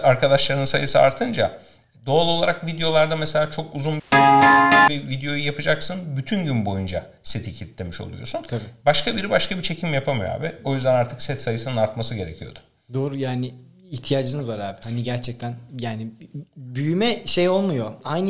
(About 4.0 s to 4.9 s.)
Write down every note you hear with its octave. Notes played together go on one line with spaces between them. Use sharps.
C#3 G#4
C#3 F4
G#3 F4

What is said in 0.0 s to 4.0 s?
arkadaşlarının sayısı artınca doğal olarak videolarda mesela çok uzun